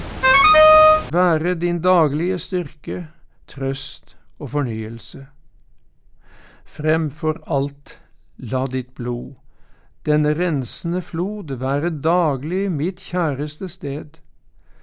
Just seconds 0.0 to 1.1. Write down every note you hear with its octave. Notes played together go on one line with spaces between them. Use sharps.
C5
C#6
D#6
D#5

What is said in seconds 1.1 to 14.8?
være din daglige styrke, trøst og fornyelse. Fremfor alt la ditt blod, denne rensende flod, være daglig mitt kjæreste sted,